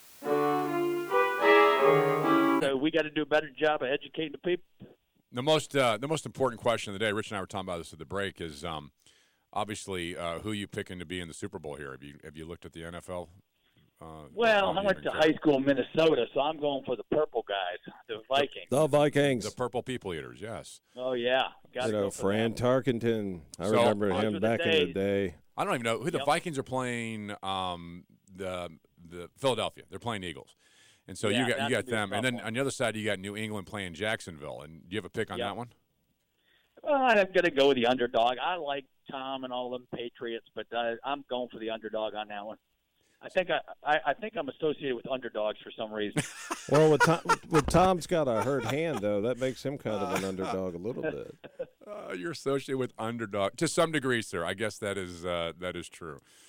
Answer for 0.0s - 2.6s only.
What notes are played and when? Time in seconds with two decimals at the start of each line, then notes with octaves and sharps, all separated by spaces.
0.23 D3 F#4
0.65 F4
1.07 G4 B4
1.41 E4 G#4 D5 E5 G#5 A#5
1.78 D3 D#3 G4 G#4 C#5
2.22 C#4 E4 G4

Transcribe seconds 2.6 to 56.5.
so we got to do a better job of educating the people. The most uh, the most important question of the day. Rich and I were talking about this at the break. Is um, obviously uh, who you picking to be in the Super Bowl here? Have you have you looked at the NFL? Uh, Well, I went to care. high school in Minnesota, so I'm going for the purple guys, the Vikings. the Vikings. The Purple People Eaters, yes. Oh yeah, got you know, go Fran them. Tarkenton. I So- remember him were the back in the day. I don't even know who the Yep. Vikings are playing. Um, the the Philadelphia. They're playing Eagles, and so Yeah, you got you got could be a them, and then one. on the other side you got New England playing Jacksonville. And do you have a pick on Yep. that one? Well, I'm going to go with the underdog. I like Tom and all them Patriots, but uh, I'm going for the underdog on that one. I think I, I, I think I'm associated with underdogs for some reason. Well, with, Tom, with Tom's got a hurt hand though, that makes him kind of an underdog a little bit. Uh, you're associated with underdog to some degree, sir. I guess that is uh, that is true.